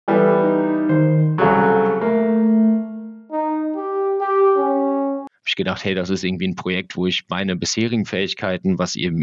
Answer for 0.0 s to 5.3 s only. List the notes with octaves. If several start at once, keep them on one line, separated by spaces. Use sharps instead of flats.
E3 G3 B3 A4
D#4
D#3 C5
C2 C#3 F#3 A4
A3 A#3
D#4
G4
G4
C#4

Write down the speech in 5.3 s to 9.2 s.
ich gedacht, hey, das ist irgendwie ein Projekt, wo ich meine bisherigen Fähigkeiten, was eben